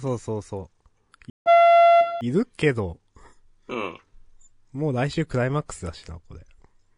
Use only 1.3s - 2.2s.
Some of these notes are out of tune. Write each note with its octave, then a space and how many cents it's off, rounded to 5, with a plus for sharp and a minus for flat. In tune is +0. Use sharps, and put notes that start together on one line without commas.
F5 -40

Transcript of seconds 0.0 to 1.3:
そうそうそう。